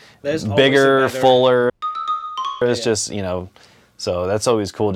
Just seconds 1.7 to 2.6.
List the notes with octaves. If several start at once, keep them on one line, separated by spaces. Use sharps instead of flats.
D#6
E6
D#6
C6
C#6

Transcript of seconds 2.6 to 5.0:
It's yeah. just you know, so that's always cool.